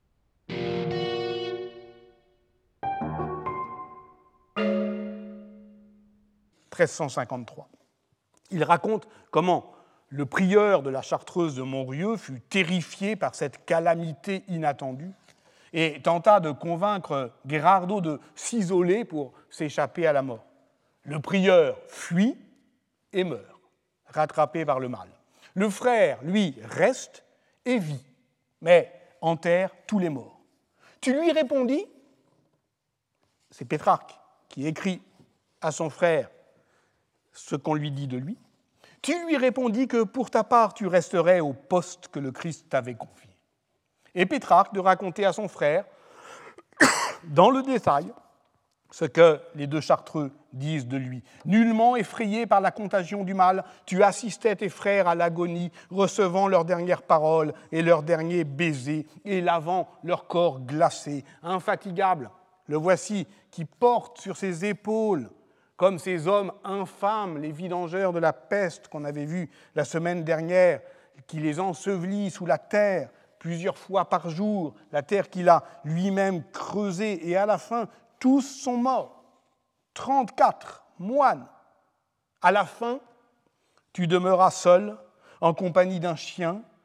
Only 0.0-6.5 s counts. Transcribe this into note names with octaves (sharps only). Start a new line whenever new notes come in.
A#2 F3 G4
F#4 F#5
G5
D#2
F#4
C6
G#3 F#4 A4 C#5 D#5 E5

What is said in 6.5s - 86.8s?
1353. Il raconte comment le prieur de la Chartreuse de Montrieux fut terrifié par cette calamité inattendue et tenta de convaincre Gherardo de s'isoler pour s'échapper à la mort. Le prieur fuit et meurt rattrapé par le mal. Le frère, lui, reste et vit, mais enterre tous les morts. Tu lui répondis, c'est Pétrarque qui écrit à son frère ce qu'on lui dit de lui, tu lui répondis que pour ta part tu resterais au poste que le Christ t'avait confié. Et Pétrarque de raconter à son frère, dans le détail, ce que les deux chartreux disent de lui. Nullement effrayé par la contagion du mal, tu assistais tes frères à l'agonie, recevant leurs dernières paroles et leurs derniers baisers, et lavant leur corps glacé. Infatigable, le voici qui porte sur ses épaules, comme ces hommes infâmes, les vidangeurs de la peste qu'on avait vus la semaine dernière, qui les ensevelit sous la terre plusieurs fois par jour, la terre qu'il a lui-même creusée, et à la fin tous sont morts. 34 moines. À la fin, tu demeuras seul, en compagnie d'un chien.